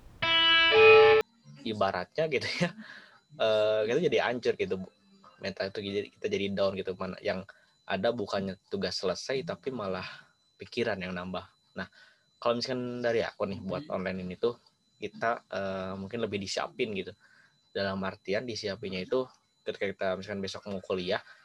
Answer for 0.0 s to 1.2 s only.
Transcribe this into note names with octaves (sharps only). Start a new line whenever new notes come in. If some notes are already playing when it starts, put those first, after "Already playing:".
E4
A4 D5 G#5